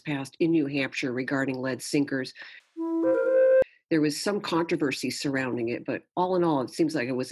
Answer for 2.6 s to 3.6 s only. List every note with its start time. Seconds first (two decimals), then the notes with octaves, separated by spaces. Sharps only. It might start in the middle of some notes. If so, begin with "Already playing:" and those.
2.77 E4
3.03 C5
3.15 A#4
3.26 C5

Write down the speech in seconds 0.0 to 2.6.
passed in new hampshire regarding lead sinkers?